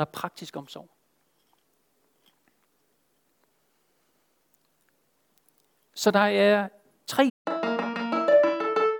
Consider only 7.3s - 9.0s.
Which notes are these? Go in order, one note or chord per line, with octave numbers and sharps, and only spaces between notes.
E4
A#3
A#3
A#3
E4
D5
E4
A4
A4